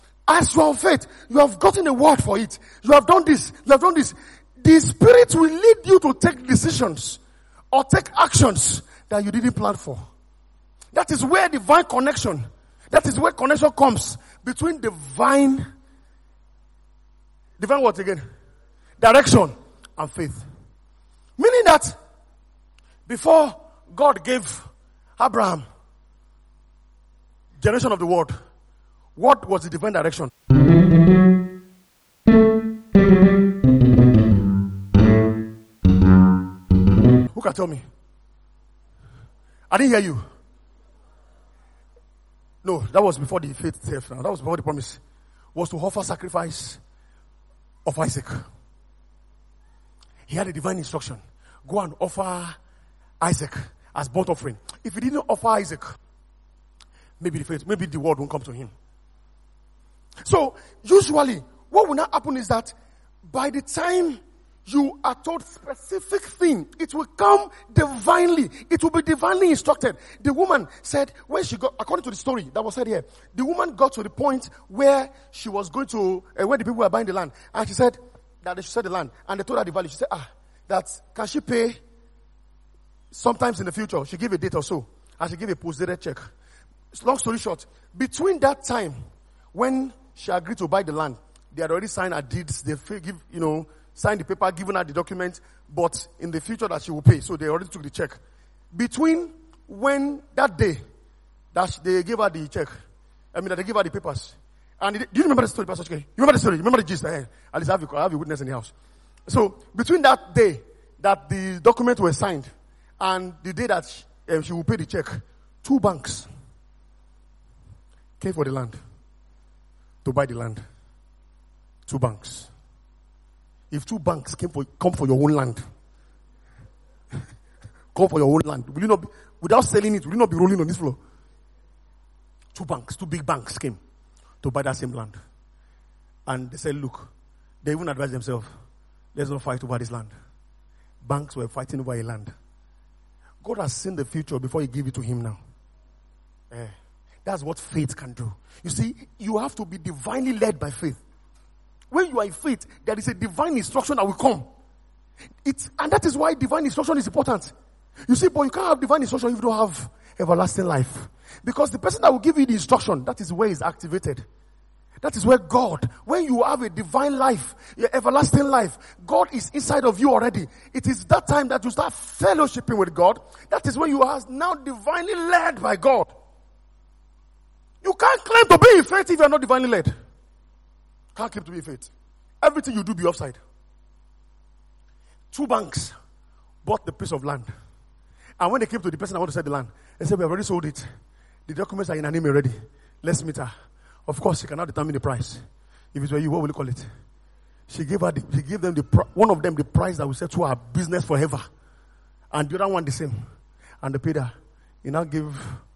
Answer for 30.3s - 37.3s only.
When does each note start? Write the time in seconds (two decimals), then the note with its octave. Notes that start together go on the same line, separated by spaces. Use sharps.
30.50 C3
30.56 D3
30.68 E3
30.78 F#3
30.91 E3
31.07 F#3
32.27 A3
32.95 G3
33.09 F#3
33.22 G3
33.64 C3
33.81 B2
33.93 A2
33.98 B2
34.14 A2
34.31 G2
34.94 G2
34.99 A2
35.85 F#2
36.02 F#2
36.71 F#2
36.87 G2
36.98 A2
37.04 B2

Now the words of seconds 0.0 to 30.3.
as you have faith, you have gotten a word for it. You have done this. You have done this. The Spirit will lead you to take decisions or take actions that you didn't plan for. That is where divine connection, that is where connection comes between divine, divine what again? Direction and faith. Meaning that before God gave Abraham generation of the world, what was the divine direction?